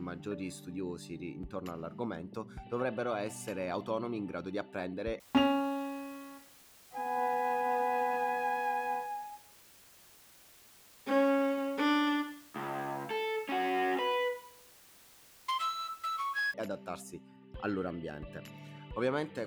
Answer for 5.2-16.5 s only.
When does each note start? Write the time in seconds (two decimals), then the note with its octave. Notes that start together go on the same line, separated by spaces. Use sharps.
5.35 C#4 F7
6.96 B3 G#5
11.08 C#4
11.78 D4
12.56 C#2
13.11 A4
13.49 C#4 F#4
13.99 B4
15.48 C6
15.60 E6
16.04 E6
16.18 C#6
16.35 G#6